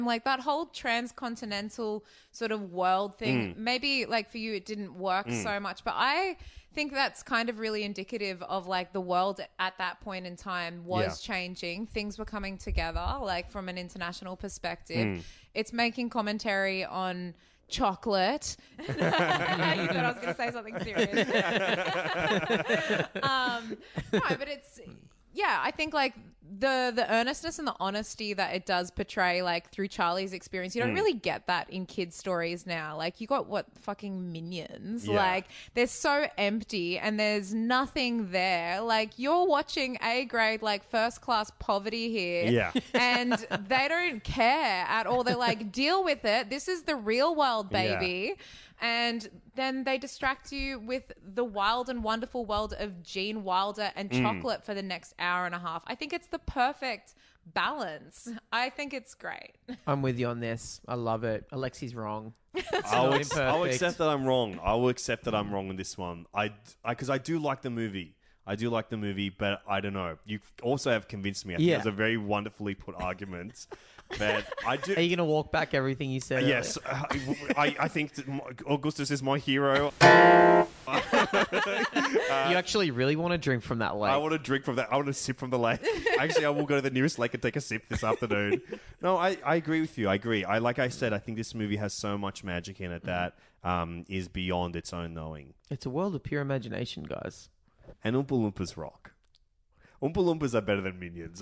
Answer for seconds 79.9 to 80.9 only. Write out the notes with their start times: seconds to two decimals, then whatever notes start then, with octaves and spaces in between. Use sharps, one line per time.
80.01 E3 F3 G#3 A#3